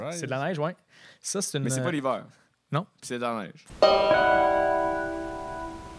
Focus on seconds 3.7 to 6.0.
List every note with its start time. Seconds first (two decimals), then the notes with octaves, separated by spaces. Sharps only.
3.82 G3 D#5
4.11 E4 F#5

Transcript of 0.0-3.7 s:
Surprise. C'est de la neige, ouais. Ça, c'est une. Mais c'est pas l'hiver. Non. Puis c'est dans la neige.